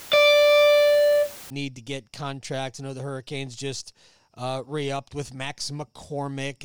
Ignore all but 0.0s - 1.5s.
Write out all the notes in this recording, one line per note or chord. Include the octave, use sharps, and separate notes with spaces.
D5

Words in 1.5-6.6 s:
need to get contracts. I know the Hurricanes just uh, re-upped with Max McCormick